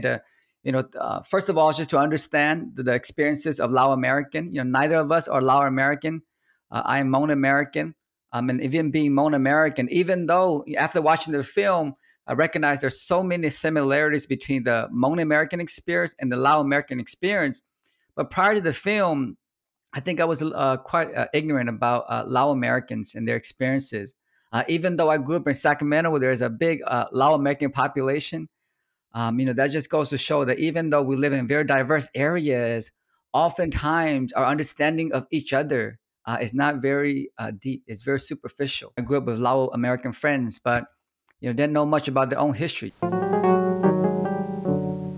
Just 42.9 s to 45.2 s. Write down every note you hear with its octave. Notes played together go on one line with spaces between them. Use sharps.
A2 F3 F4
F#3 F#4
G3 G4
G#3 G#4
F#3 F#4
G#2 D#3 F#3 G3 G4
G#3 G#4
G3 G4
F#2 D3 F#3